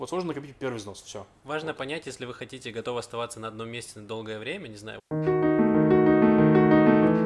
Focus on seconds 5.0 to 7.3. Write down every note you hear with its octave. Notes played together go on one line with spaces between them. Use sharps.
D#3
F#4
D#4
A3
D#3
F#4
D#4
A3
D#3
F#4
D#4
A3
E3